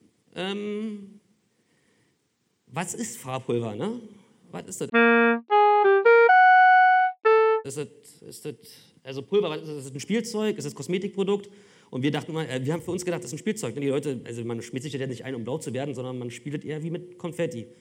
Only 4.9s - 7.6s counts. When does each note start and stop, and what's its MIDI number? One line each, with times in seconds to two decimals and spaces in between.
4.94 5.34 58
5.51 5.81 68
5.84 5.99 67
6.06 6.24 70
6.29 7.07 78
7.25 7.56 69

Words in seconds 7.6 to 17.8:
Ist das, ist das also Pulver, was ist das? Ist das ein Spielzeug? Ist das ein Kosmetikprodukt? Und wir dachten mal, äh, wir haben für uns gedacht, das ist ein Spielzeug. Die Leute, also man schmiert sich ja nicht ein, um blau zu werden, sondern man spielt eher wie mit Konfetti.